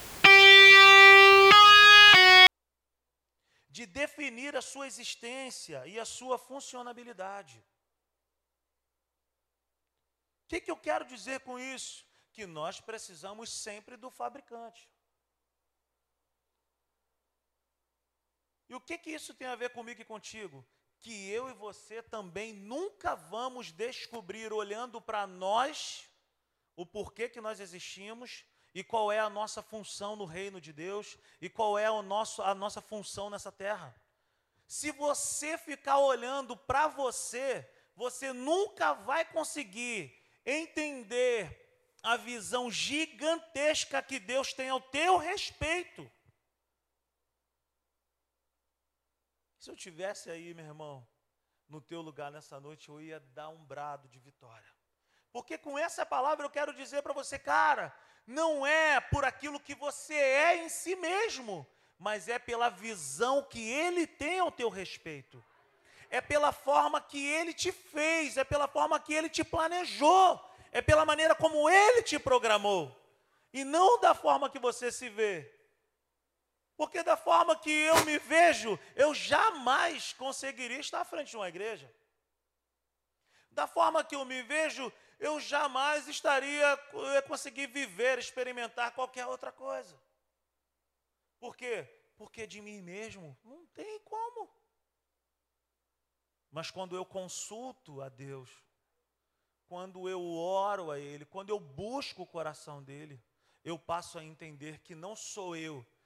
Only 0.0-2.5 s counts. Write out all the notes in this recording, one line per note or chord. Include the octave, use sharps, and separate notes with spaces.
G4
G#4
F#4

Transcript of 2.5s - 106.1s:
de definir a sua existência e a sua funcionabilidade. O que, que eu quero dizer com isso? Que nós precisamos sempre do fabricante. E o que, que isso tem a ver comigo e contigo? Que eu e você também nunca vamos descobrir, olhando para nós, o porquê que nós existimos e qual é a nossa função no reino de Deus e qual é o nosso, a nossa função nessa terra. Se você ficar olhando para você, você nunca vai conseguir entender a visão gigantesca que Deus tem ao teu respeito. Se eu tivesse aí, meu irmão, no teu lugar nessa noite, eu ia dar um brado de vitória. Porque com essa palavra eu quero dizer para você, cara, não é por aquilo que você é em si mesmo, mas é pela visão que ele tem ao teu respeito. É pela forma que ele te fez, é pela forma que ele te planejou, é pela maneira como ele te programou, e não da forma que você se vê. Porque da forma que eu me vejo, eu jamais conseguiria estar à frente de uma igreja. Da forma que eu me vejo, eu jamais estaria eu conseguir viver, experimentar qualquer outra coisa. Por quê? Porque de mim mesmo não tem como. Mas quando eu consulto a Deus, quando eu oro a Ele, quando eu busco o coração dele, eu passo a entender que não sou eu